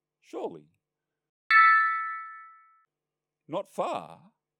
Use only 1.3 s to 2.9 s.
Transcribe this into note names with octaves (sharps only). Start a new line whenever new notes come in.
E6 A6 B6 C#7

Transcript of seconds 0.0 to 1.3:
surely.